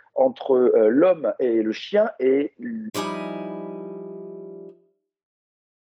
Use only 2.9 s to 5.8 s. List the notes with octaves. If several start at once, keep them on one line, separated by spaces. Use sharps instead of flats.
F3 G3 D#4 E4 G#5